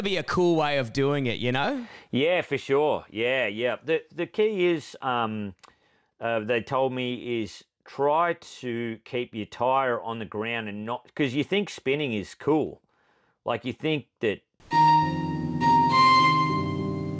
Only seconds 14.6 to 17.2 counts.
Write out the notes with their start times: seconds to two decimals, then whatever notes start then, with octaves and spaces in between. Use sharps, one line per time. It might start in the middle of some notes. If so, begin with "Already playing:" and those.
14.72 D#3 A#5
15.02 F2
15.32 G1
15.61 C3 A#5
15.90 C4 C6
16.19 D#3
16.49 G2
16.79 G3